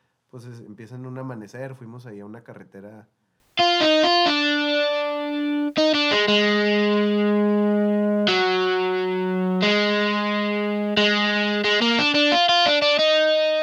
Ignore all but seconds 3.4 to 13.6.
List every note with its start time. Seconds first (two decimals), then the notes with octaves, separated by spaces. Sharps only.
3.60 F4
3.81 D#4
4.04 F4
4.26 D4
5.78 D#4
5.94 D4
6.11 G#3
6.28 G#3
8.29 F#3
9.63 G#3
10.97 G#3
11.64 G#3
11.81 A#3
11.99 D4
12.15 D4
12.32 F4
12.49 F4
12.66 D4
12.82 D4
12.99 D#4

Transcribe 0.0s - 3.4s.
pues es- empieza en un amanecer, fuimos ahí a una carretera